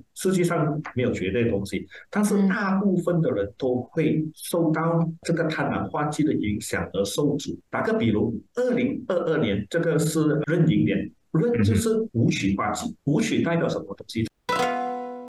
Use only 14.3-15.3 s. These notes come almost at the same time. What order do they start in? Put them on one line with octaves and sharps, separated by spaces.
B4 E5 F4 B3 F5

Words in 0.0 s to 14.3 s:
世界上没有绝对的东西。但是大部分的人都会受到这个贪婪化忌的影响而受阻。打个比如，二零二二年这个是壬寅年。论就是武曲化忌，武曲代表什么东西？